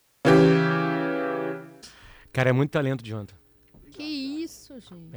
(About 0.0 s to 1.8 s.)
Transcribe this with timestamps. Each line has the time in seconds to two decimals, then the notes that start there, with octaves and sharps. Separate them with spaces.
0.25 C#3 E3 G4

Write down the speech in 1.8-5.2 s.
Cara, é muito talento, Jonathan. Que isso, gente.